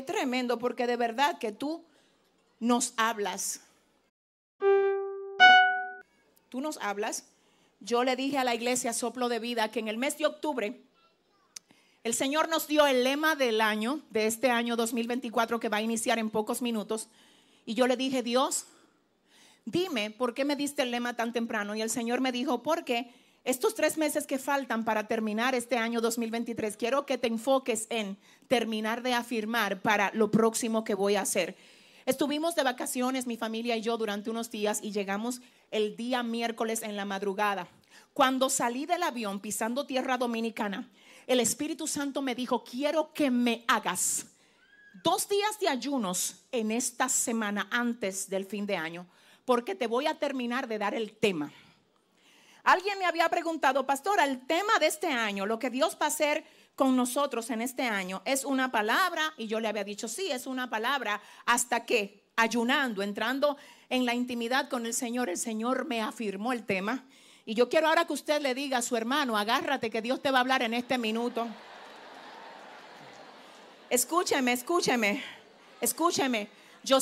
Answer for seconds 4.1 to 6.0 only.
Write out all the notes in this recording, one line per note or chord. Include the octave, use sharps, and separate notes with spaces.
G4
F#5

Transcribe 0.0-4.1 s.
tremendo, porque de verdad que tú nos hablas.